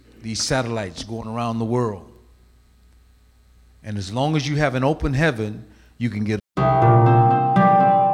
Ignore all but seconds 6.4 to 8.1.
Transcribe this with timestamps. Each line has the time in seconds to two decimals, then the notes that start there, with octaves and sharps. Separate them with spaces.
6.57 C2
6.82 A#2
7.06 C4
7.30 C4
7.56 G3
7.80 C4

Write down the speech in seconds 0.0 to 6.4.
these satellites going around the world. And as long as you have an open heaven, you can get